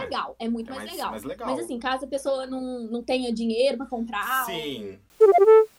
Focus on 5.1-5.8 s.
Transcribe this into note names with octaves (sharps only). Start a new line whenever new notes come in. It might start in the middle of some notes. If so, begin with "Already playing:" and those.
A4
G4
F5
G4
A4